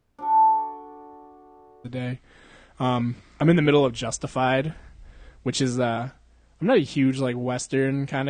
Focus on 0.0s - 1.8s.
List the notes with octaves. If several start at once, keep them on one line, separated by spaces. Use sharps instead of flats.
D4 F#4 A4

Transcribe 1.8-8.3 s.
a day. Um, I'm in the middle of Justified, which is uh, I'm not a huge like Western kind